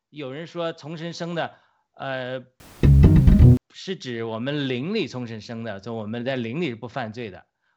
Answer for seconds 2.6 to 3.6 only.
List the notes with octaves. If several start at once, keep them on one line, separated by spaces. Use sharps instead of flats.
C#2
F#2 D#3
C3
F#3 G#3
F2 B2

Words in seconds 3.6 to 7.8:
是指我们灵里从生生的，说我们在灵里是不犯罪的，